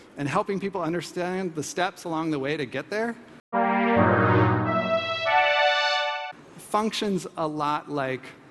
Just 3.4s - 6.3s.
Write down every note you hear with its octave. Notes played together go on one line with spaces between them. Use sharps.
G3 A#3
G2 A#2 F#3 D#4
E5
D5 F#5 A5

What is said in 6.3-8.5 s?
functions a lot like